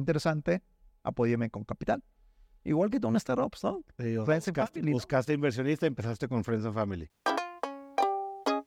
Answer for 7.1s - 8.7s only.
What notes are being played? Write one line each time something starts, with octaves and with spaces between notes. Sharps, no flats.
C#3 E4 G4
F4
C#4
G4 D5 G5
C#4 G#4 D#5